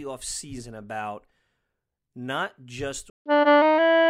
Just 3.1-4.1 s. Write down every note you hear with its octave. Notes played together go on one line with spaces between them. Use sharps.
D4
D4
D#4
E4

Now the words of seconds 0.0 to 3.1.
offseason about not just